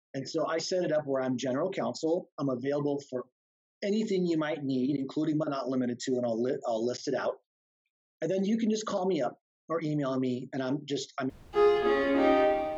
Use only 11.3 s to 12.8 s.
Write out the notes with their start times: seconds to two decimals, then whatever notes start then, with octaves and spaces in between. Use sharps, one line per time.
11.54 F4 G#4
11.85 C#4 F4
12.17 D#4 G4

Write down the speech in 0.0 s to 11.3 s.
And so I set it up where I'm general counsel. I'm available for anything you might need, including but not limited to, and I'll, li- I'll list it out. And then you can just call me up or email me, and I'm just I'm